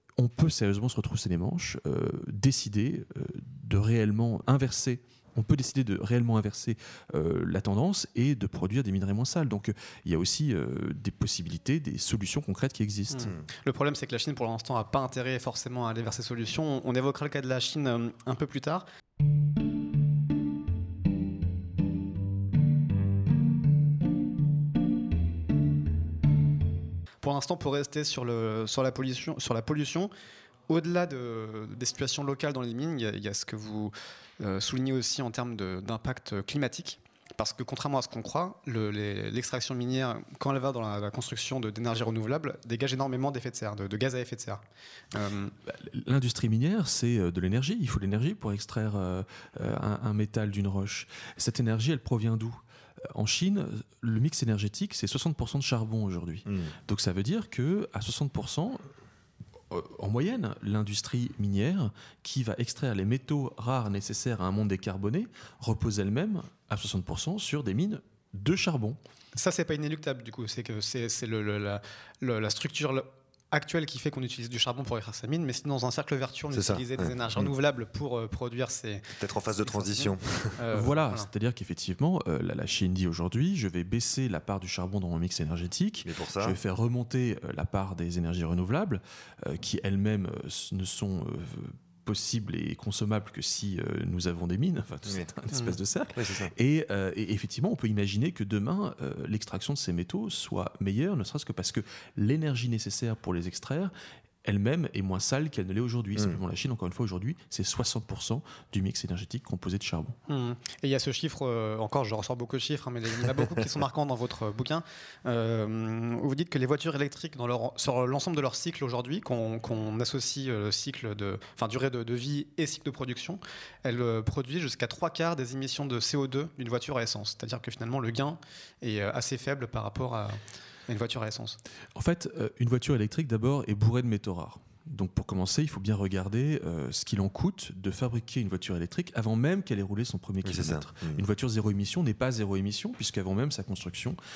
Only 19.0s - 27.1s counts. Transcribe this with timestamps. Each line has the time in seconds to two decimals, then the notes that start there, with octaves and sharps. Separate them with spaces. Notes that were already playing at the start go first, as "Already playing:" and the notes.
19.20 D3
19.57 A3 D4
19.94 D3
20.30 A3 D4
20.68 F2
21.05 E3 G3 D4
21.42 F2
21.78 E3 G3 D4
22.15 G2
22.53 D3 F3 A#3
22.90 G2
23.27 D3 F3 A#3
23.64 D3
24.01 F3 A#3 D4
24.38 D3
24.75 F3 A#3 D4
25.11 E2
25.49 D3 A3 D4
25.86 E2
26.23 D3 A3 D4
26.61 F2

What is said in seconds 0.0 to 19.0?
on peut sérieusement se retrousser les manches, décider de réellement inverser on peut décider de réellement inverser euh, la tendance et de produire des minerais moins sales. Donc il y a aussi des possibilités, des solutions concrètes qui existent. Hmm. Le problème, c'est que la Chine, pour l'instant, n'a pas intérêt forcément à aller vers ces solutions. On évoquera le cas de la Chine un peu plus tard.